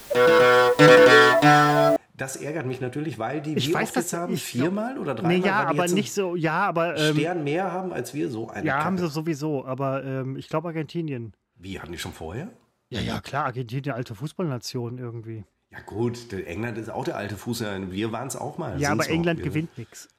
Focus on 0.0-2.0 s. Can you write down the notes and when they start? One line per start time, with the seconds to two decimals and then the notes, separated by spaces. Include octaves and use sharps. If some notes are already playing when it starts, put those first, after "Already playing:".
0.10 D5
0.15 B2 B4
0.27 A2
0.40 B2
0.78 D3 B4
0.88 B2
0.97 A2
1.06 B2 A4
1.32 E5
1.42 D3 F#5
1.68 F#5
1.74 E5